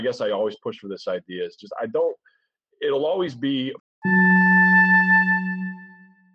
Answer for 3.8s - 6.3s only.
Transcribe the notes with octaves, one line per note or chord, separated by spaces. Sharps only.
F#3 A5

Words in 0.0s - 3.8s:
guess I always push for this idea is just I don't. It'll always be